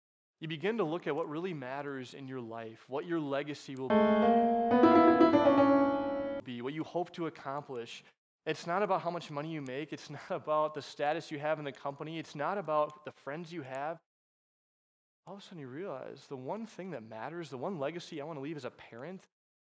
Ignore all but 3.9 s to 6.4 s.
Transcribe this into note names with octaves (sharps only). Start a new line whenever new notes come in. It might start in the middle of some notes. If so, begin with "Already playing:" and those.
Already playing: G#3 A3
A#3
B3
E4
F4
E4
E4
E4
D4
C#4
C#4